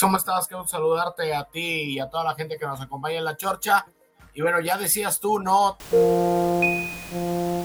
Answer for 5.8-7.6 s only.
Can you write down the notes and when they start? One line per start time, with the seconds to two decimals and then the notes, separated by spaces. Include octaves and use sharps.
5.93 F3 A#4
6.62 D#7
7.11 F3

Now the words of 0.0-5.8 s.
¿Cómo estás? Quiero saludarte a ti y a toda la gente que nos acompaña en la chorcha. Y bueno, ya decías tú, ¿no?